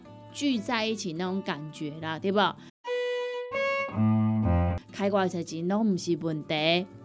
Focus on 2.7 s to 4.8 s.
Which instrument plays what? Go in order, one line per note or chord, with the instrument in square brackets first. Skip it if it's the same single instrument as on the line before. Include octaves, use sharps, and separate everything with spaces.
[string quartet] B4
C#5
A2
F2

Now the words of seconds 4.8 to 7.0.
开偌侪钱拢毋是问题，